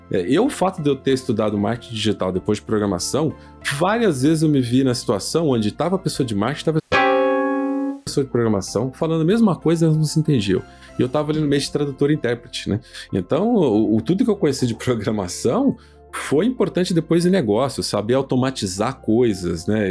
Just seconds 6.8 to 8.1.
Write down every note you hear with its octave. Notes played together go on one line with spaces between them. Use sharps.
C4 C#4 G4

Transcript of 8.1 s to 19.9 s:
pessoa de programação, falando a mesma coisa, elas não se entendiam. E eu estava ali no meio de tradutor e intérprete, né? Então, o, o, tudo que eu conheci de programação foi importante depois em negócio, saber automatizar coisas, né?